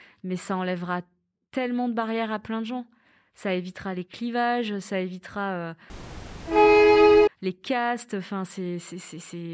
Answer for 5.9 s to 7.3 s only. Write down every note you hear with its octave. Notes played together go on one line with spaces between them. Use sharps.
E4 G#4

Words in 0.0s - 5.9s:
mais ça enlèvera tellement de barrières à plein de gens. Ça évitera les clivages, ça évitera